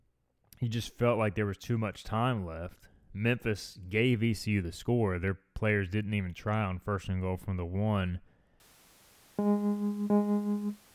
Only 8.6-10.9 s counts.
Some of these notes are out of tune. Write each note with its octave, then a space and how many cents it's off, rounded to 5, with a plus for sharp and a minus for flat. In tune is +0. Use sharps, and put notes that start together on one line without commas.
G#3 -15
G#3 -10